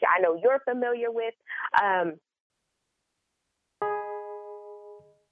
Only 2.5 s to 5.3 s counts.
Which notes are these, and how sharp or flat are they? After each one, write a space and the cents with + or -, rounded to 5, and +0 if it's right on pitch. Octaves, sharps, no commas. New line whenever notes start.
G#4 +0 D#5 -15 B5 +0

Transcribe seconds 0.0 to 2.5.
i know you're familiar with. Um,